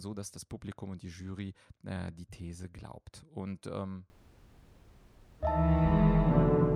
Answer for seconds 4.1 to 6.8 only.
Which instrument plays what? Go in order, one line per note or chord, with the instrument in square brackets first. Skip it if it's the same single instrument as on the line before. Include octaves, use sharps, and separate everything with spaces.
[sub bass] D2 [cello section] D#3 E3 [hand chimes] D#5 E5 A5
[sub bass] F1 [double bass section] G#3
[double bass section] F#1 B2 D3 [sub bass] F3